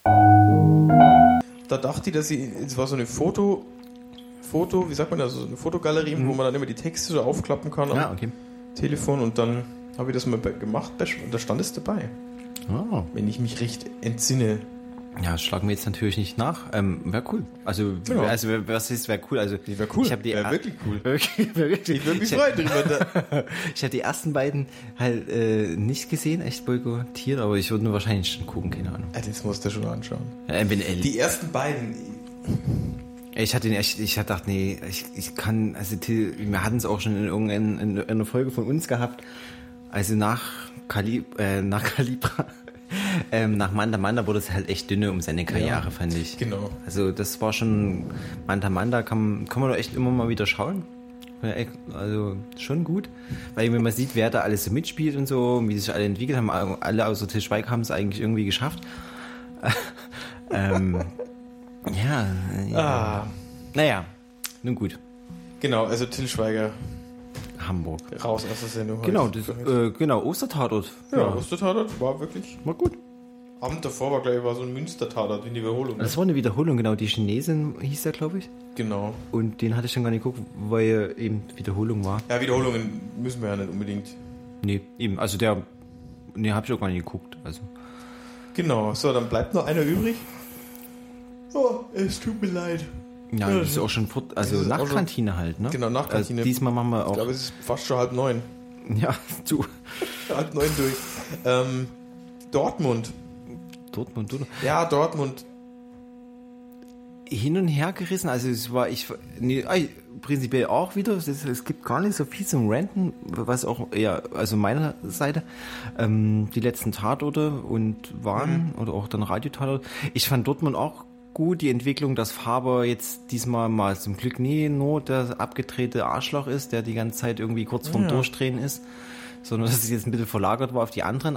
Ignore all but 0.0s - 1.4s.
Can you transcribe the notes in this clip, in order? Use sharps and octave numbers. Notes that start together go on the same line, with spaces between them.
G#2 F#5
D#3 G#3
E2 F5
F#5
F5